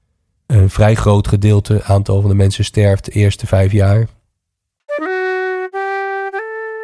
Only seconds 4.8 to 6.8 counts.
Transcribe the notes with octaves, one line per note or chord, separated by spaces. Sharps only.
D5
D#4
F#4
G4
G4
A4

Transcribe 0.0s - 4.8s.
Een vrij groot gedeelte, aantal van de mensen sterft de eerste vijf jaar.